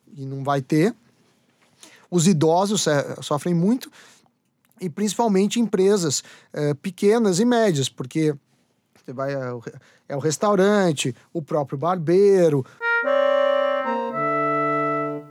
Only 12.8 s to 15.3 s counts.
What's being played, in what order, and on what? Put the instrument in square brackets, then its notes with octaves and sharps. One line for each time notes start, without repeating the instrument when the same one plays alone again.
[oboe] A#4
[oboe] C4 [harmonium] C#5 D5
[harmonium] A#3 C5 A#5
[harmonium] D3 [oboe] E5